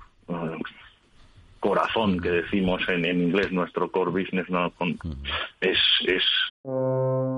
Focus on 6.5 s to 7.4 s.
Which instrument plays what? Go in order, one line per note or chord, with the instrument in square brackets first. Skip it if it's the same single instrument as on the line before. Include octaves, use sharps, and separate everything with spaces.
[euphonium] C3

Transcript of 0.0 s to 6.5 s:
eh, corazón que decimos en, inglés, nuestro core business ¿no? es, es